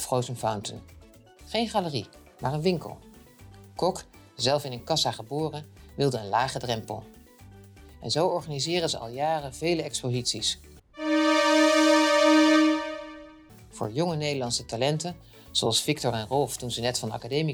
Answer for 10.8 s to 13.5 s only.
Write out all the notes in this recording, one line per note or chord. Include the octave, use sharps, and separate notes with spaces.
D#4 D5